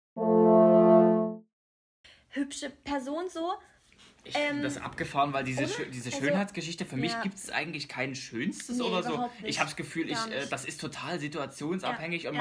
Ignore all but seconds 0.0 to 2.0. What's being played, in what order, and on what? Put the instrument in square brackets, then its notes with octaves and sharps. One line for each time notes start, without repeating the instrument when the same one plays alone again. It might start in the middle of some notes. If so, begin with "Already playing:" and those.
[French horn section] F3 A3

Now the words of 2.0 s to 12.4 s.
hübsche Person so. Ich ähm, das abgefahren, weil diese, Schö diese also, Schönheitsgeschichte, für mich ja. gibt es eigentlich kein Schönstes nee, oder so. Ich habe das Gefühl, ich, äh, das ist total situationsabhängig ja, und ja.